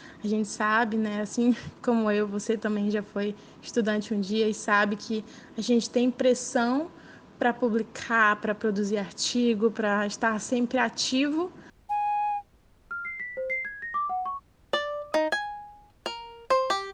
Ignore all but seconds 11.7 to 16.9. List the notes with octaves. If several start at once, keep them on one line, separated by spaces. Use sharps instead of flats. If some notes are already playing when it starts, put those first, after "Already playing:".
G#5
F6
C7
B6
C5
C7
G#6
A#6
D6
F#5
C#6
D5
D#4
G#5
A#4
C5
G4